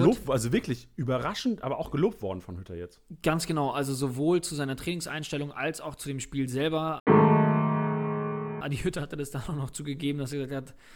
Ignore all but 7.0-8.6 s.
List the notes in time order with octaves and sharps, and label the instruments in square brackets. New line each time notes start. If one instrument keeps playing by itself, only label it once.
[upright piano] G#2 D#3 F#3 A3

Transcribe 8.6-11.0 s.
Adi Hütte hatte das dann auch noch zugegeben, dass er gesagt hat,